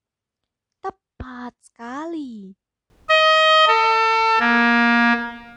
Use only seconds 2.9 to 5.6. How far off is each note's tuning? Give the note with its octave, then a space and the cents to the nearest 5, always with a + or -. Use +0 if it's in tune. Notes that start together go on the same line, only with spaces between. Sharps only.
D#5 +20
A4 +30
A#3 +20